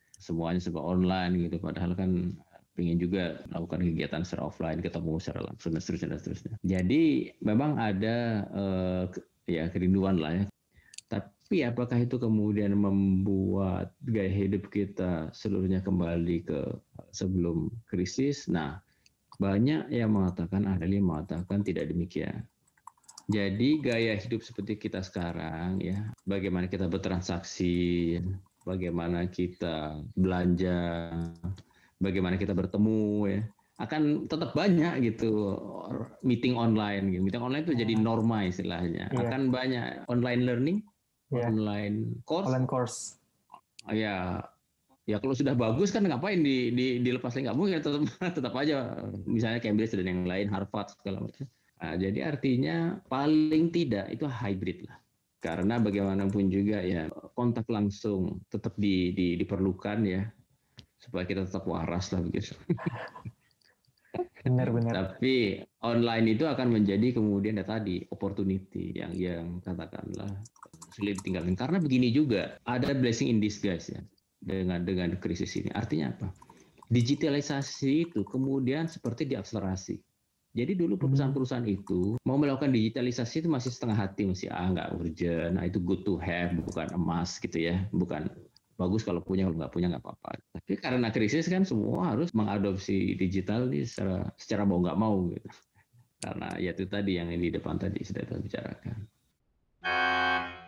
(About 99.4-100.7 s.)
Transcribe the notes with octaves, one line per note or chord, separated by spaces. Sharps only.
F2 F#4 G#5 G6